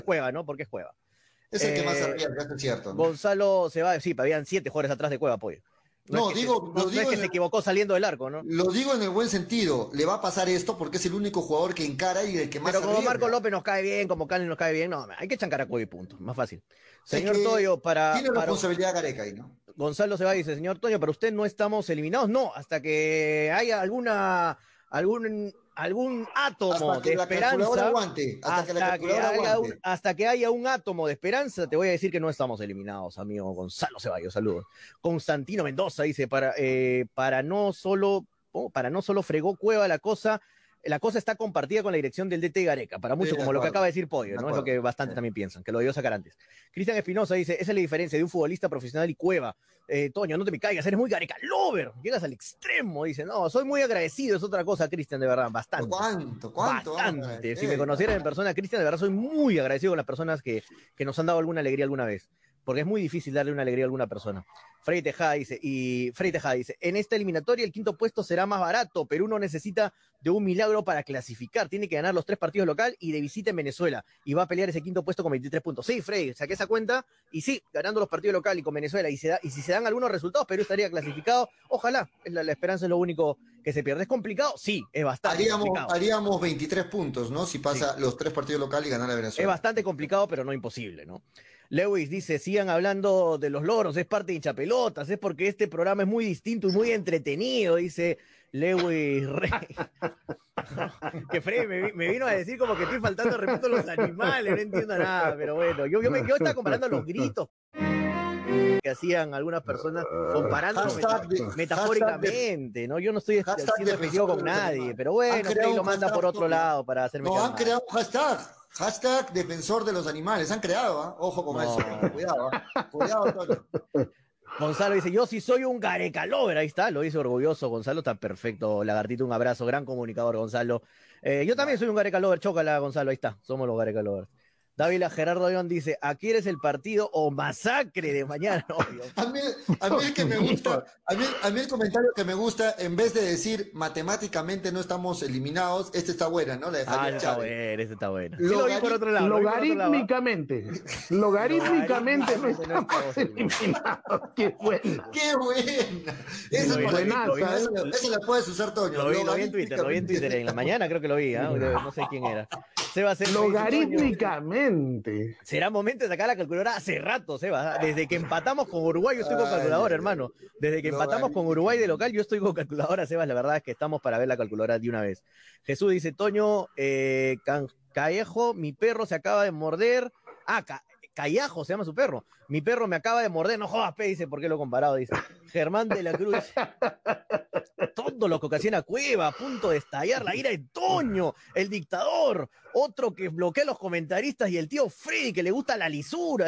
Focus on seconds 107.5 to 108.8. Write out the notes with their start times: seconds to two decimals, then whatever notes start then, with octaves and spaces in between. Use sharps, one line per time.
107.77 F2 D#3 G3 C4 D#4
108.11 F4
108.45 C3 G3 B3 G4